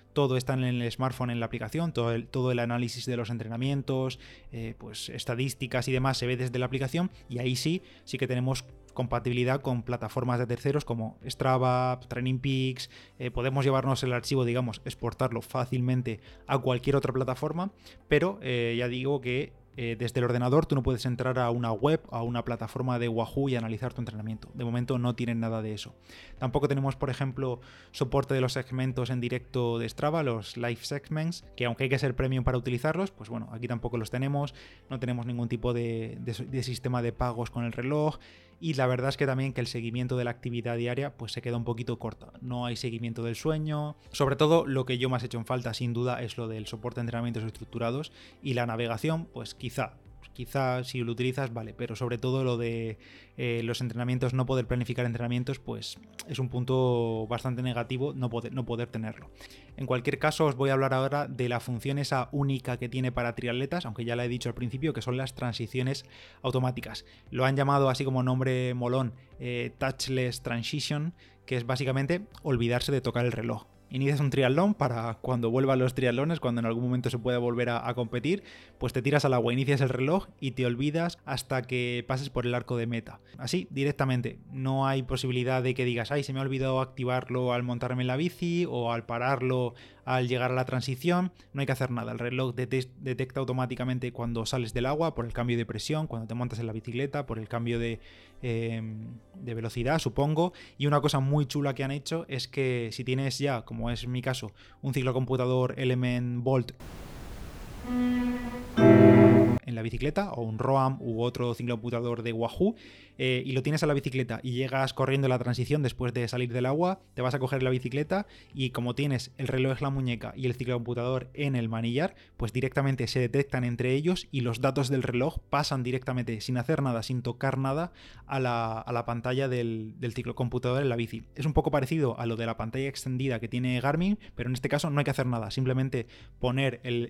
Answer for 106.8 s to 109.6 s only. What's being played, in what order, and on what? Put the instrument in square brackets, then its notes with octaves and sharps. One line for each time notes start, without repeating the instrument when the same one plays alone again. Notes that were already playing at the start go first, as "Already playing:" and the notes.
[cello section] B3
[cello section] G#2 B2 [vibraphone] E4 G4 E5